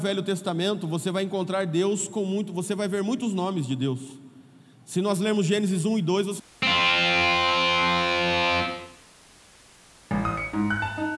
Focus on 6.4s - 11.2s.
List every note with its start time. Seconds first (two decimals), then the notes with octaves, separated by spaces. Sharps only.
6.63 C4 F4
10.11 A1
10.25 D#6
10.37 C#7
10.53 G#2
10.70 F#6
10.82 A5
10.98 D#4